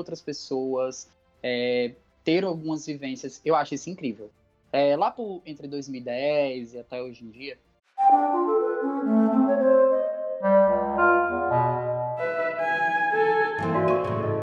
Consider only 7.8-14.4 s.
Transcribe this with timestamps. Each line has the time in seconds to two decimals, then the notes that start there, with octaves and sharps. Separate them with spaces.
7.98 G5
8.11 D4
8.32 F4
8.47 A4
8.60 B4
8.81 C#4
9.05 A3
9.32 C4
9.48 C#5
9.59 C5
9.91 D#5
10.43 G3
10.68 C#2
10.98 F4
11.27 E2
11.50 B2
12.18 B4 E5
12.60 G#5
13.12 A4 G#5
13.58 E3 A#3 C4
13.74 F#4 D5 F5
13.88 C4 A#4 C#6
14.04 A2 C#3
14.23 D#5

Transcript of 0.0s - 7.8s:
outras pessoas, é, ter algumas vivências. Eu acho isso incrível. É, lá por, entre 2010 e até hoje em dia,